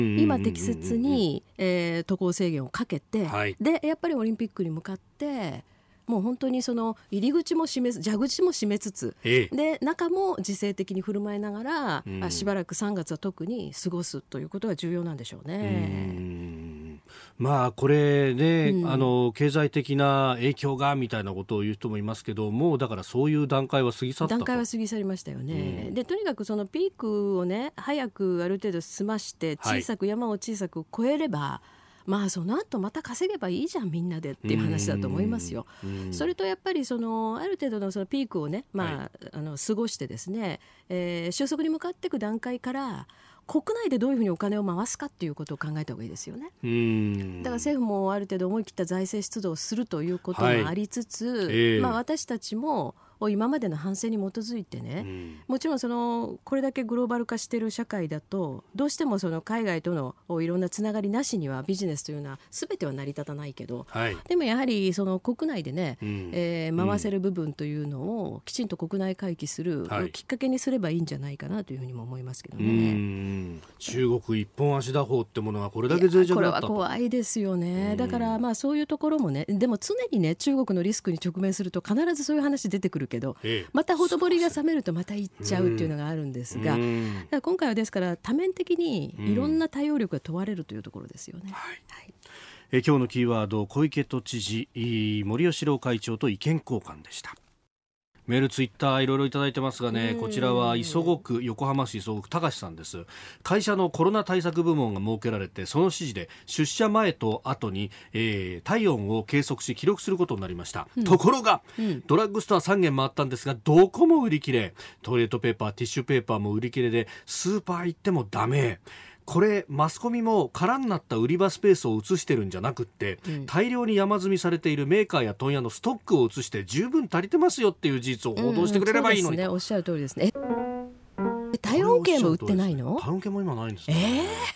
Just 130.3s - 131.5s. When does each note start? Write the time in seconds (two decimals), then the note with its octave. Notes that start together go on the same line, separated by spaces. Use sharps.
130.35 C#4
130.43 B3
130.50 A#3
130.57 B3
131.18 G3
131.24 A#3